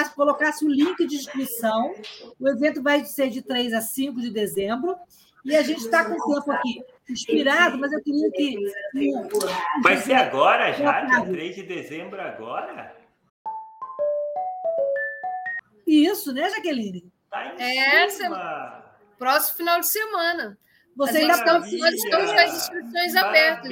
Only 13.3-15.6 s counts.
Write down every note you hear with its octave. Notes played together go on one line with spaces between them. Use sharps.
A5
C6
D5
F#5
E5
C#5
A6
F#5
A#6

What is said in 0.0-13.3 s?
colocasse o link de inscrição, o evento vai ser de 3 a 5 de dezembro, e a gente está com o tempo aqui inspirado, mas eu queria que... Vai ser agora já, dia 3 de dezembro agora?